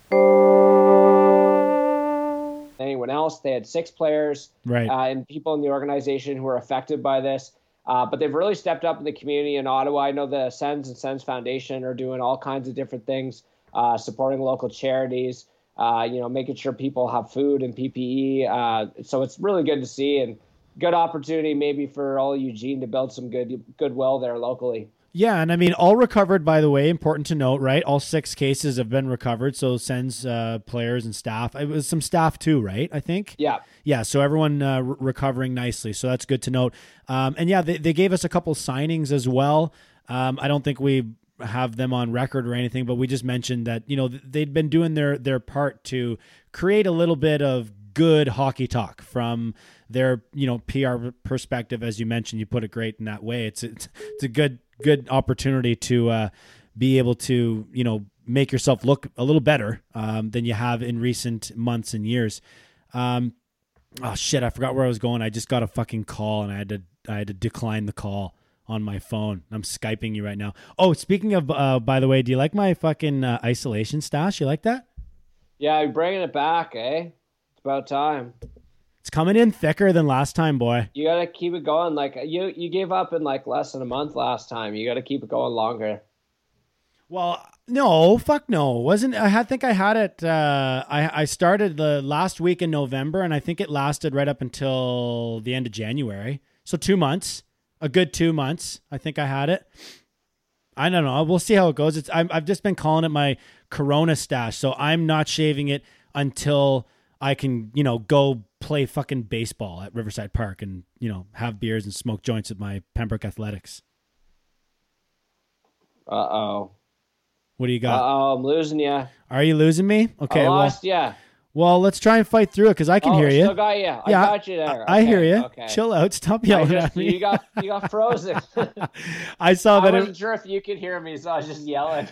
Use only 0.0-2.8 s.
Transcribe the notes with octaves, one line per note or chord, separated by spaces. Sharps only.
G3 D4 C5